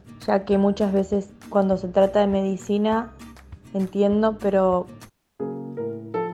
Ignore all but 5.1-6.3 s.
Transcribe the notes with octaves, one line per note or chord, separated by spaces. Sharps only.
C#3 F#3 A#3 G#4
A2 A#4
F3 A4